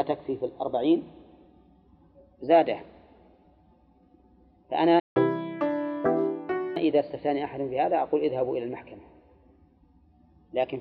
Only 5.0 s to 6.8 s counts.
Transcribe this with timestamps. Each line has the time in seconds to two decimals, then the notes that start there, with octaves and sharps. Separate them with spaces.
5.16 C3 E3 G3 E4
5.61 D4
6.04 E3 B3 E4 G4
6.49 F#4